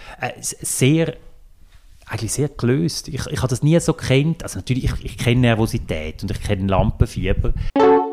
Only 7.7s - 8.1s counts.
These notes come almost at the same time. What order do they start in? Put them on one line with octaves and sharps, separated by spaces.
C#4 A4 F#4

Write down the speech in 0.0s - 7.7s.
Äh, sehr, eigentlich sehr gelöst. Ich, ich habe das nie so kennt. Also natürlich, ich, ich kenne Nervosität und ich kenne Lampenfieber,